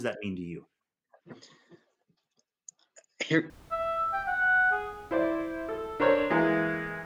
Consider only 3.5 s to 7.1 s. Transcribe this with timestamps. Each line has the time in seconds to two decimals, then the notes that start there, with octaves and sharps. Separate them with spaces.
3.71 E5
4.13 G5
4.27 F#5
4.72 G#4
5.11 E4 C5 D5
5.69 A4
6.00 D4 A#4 C5 C#5
6.30 E3 G#3 A#3